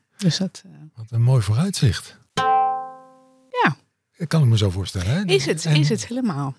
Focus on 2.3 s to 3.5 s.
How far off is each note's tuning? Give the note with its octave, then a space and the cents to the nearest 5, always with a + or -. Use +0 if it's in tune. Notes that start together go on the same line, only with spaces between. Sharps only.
C4 -5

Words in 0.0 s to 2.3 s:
Dus dat Wat een mooi vooruitzicht.